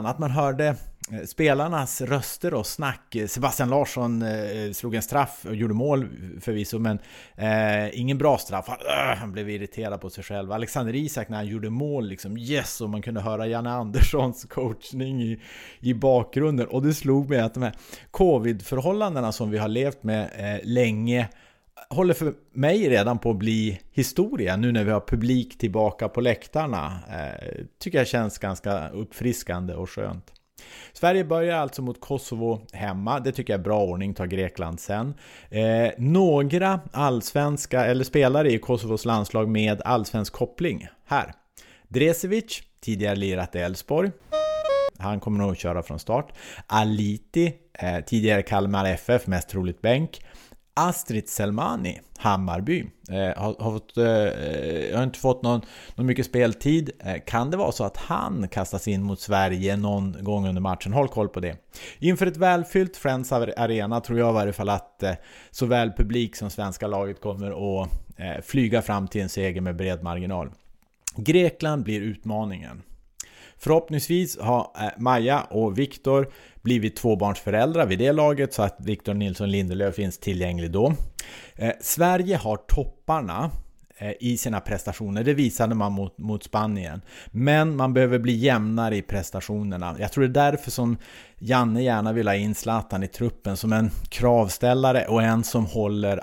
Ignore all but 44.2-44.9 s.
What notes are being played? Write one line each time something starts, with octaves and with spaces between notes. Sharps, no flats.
D#5
D#5
C#5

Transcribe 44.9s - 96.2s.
Han kommer nog att köra från start. Aliti, eh, tidigare Kalmar FF, mest troligt bänk. Astrid Selmani, Hammarby, eh, har, har, fått, eh, eh har inte fått någon, någon mycket speltid. Eh, kan det vara så att han kastas in mot Sverige någon gång under matchen? Håll koll på det. Inför ett välfyllt Friends Arena tror jag i varje fall att eh, såväl publik som svenska laget kommer att eh, flyga fram till en seger med bred marginal. Grekland blir utmaningen. Förhoppningsvis har eh, Maja och Viktor blivit tvåbarnsföräldrar vid det laget så att Viktor Nilsson Lindelöf finns tillgänglig då. Eh, Sverige har topparna eh, i sina prestationer. Det visade man mot, mot Spanien. Men man behöver bli jämnare i prestationerna. Jag tror det är därför som Janne gärna vill ha in Zlatan i truppen som en kravställare och en som håller